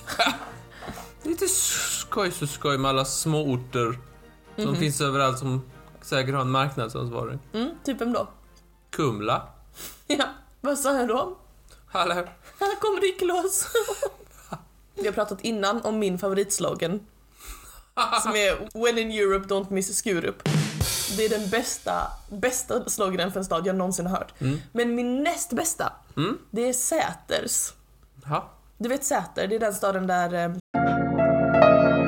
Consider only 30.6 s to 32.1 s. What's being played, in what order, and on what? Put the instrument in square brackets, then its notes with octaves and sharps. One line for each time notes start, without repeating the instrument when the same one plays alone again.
[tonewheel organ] E2 C#3 F3 A#3 C#4 [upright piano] F5
[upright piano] E5
E5
D#5